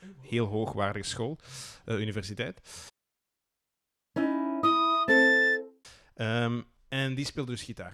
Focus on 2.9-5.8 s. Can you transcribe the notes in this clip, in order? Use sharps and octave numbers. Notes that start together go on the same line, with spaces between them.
C#4 D#4 E4
E4 D#6
C4 A4 A6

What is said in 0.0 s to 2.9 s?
heel hoogwaardige school, eh, universiteit.